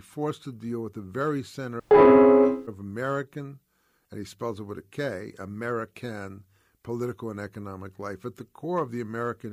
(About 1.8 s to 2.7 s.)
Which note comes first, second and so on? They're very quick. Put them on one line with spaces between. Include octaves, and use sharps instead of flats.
G#4 E4 C#4 C4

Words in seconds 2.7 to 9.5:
of American, and he spells it with a K, American political and economic life, at the core of the American